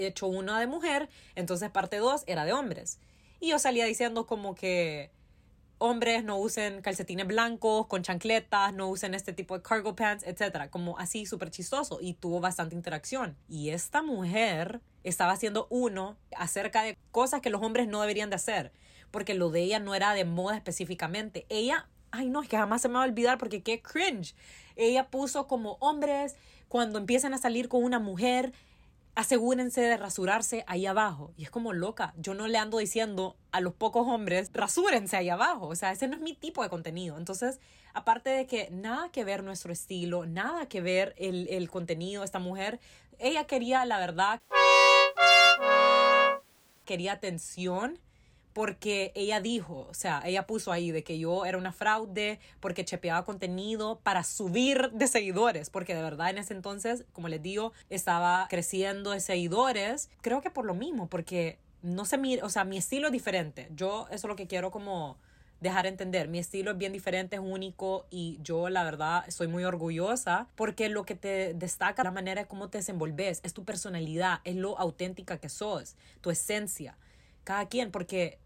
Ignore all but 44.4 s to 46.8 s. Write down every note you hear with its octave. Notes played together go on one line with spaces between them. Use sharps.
G4 B4 C#5
G4 C#5 F5
G#3 B3 C#5